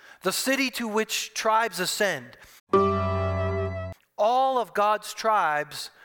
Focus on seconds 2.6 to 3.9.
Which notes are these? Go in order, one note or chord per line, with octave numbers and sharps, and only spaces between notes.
F#2 G3 E5 D6